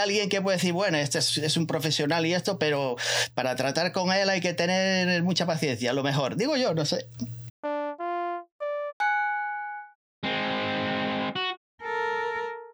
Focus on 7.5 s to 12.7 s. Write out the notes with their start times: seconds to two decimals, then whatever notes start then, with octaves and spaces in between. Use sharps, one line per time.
7.64 D4
8.00 F4
8.61 D5
9.00 G#5 F#6 C#7
10.23 G#3 C4
11.36 F#4
11.83 A4 A#4